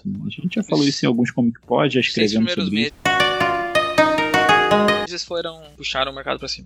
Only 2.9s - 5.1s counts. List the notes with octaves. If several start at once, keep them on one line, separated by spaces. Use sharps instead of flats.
F#4
D5
F4
D#5
D#4
A#4
F#4
G#4
G#3
D#5